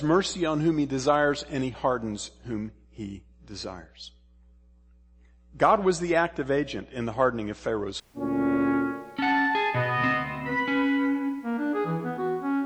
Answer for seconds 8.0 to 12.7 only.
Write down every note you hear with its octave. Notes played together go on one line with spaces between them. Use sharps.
D2 A#2 C#4
C#4 F#5 A5
G#4
B2 B3 D#5
D2 C4
B4 B5
C#4
A#3
D4
G#4
E3
B3
F#4
C#4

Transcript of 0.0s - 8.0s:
mercy on whom he desires and he hardens whom he desires. God was the active agent in the hardening of Pharaoh's